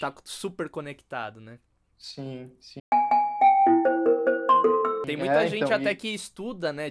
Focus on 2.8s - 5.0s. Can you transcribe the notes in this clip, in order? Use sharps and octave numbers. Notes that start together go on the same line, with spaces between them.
G#5
G#5
G5
E4
C5
A#4
C5
C6
A4
E6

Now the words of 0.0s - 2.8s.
tá super conectado, né? Sim, sim.